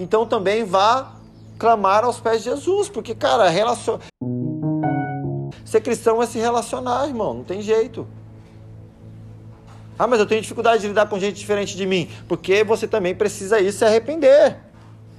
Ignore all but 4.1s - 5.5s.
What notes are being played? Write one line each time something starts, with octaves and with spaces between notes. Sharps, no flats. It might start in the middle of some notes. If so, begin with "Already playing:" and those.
B2
D#3
D#3
C#3 F#5
C#3
C#2